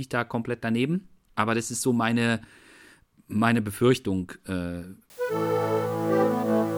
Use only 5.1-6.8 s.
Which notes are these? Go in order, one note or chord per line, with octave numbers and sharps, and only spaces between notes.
B4
A2 E3 A4
G4
C4
B3
A3